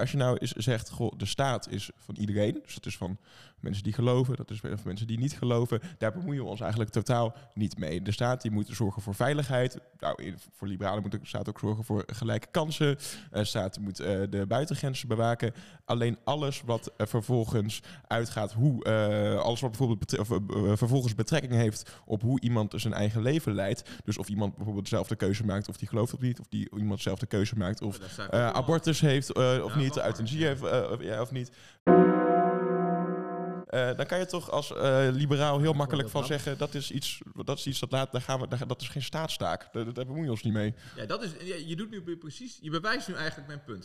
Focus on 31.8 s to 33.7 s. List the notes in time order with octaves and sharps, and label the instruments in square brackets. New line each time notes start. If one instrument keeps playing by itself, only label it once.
[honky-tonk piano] F3 F#3 B3 D#4 F4 F#4